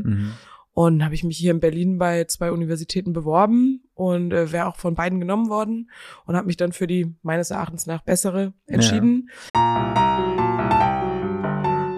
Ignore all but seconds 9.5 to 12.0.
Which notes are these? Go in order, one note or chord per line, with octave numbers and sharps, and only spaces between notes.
A#2 A#5
C2
C2 A#5
F#3
A#2 A5
C2
A5
C2 G5
F#3
G2
G1
F#3 A5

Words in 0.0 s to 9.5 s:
Mhm. Und habe ich mich hier in Berlin bei zwei Universitäten beworben und äh, wäre auch von beiden genommen worden und habe mich dann für die meines Erachtens nach bessere entschieden.